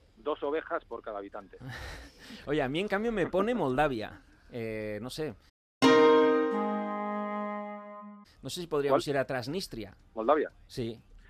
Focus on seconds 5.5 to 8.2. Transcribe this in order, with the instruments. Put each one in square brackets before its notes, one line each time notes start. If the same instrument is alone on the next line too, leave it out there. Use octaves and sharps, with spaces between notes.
[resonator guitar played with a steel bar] C4 A#4 [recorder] D#4
[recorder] G#3